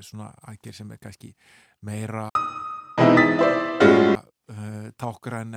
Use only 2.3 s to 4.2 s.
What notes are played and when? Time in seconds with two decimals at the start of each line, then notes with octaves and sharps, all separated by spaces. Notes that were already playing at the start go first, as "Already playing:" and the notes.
2.35 D#6
2.98 B2 E3 G#3 C4 D#4 E4
3.17 D#6 A6 B6
3.39 E4 C5 D5
3.80 A2 G3 G#3 C#4 F4 F#4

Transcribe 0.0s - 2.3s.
er svona aðgerð sem er kannski meira